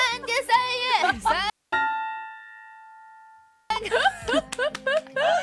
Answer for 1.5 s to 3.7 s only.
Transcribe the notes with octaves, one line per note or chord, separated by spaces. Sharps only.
A5 F6 A#6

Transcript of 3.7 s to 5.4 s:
个。